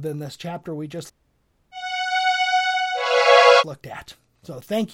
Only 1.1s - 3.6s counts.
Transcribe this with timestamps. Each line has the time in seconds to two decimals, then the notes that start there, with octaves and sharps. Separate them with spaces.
1.71 F#5
2.93 B4 C#5 E5 F5 G#5 C#6